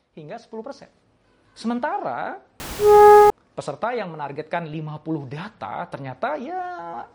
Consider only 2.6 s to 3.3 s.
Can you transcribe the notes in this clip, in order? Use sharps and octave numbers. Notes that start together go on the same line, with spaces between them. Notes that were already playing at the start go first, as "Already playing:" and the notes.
G#4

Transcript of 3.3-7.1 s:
peserta yang menargetkan 50 data ternyata ya